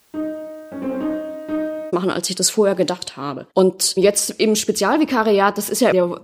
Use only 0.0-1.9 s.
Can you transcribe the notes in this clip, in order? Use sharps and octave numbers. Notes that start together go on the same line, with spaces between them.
D#4
C#4
C4
C#4
D#4
D#4